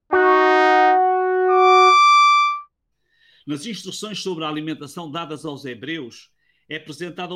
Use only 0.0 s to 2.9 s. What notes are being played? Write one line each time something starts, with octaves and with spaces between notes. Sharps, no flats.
D#4 F#4
D6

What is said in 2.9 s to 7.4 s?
Nas instruções sobre a alimentação dadas aos hebreus, é apresentada